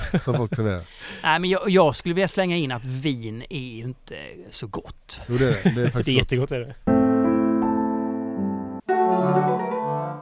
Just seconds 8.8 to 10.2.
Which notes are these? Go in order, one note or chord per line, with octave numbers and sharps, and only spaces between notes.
A3 F#4
F#3
F4
D3
F4
F#3 F#4
A3 B4
A#4
A3 B4
D3
F3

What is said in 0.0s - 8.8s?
som folk serverar. Nej men jag, jag, skulle vilja slänga in att vin är ju inte så gott. Jo det är det. Det är faktiskt det är jättegott är det.